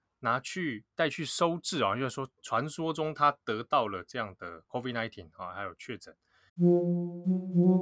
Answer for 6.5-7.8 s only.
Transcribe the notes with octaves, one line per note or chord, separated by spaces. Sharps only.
F3
F#3
F3
F#3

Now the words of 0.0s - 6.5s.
拿去带去收治啊，就是说传说中他得到了这样的 COVID-19 啊，还有确诊，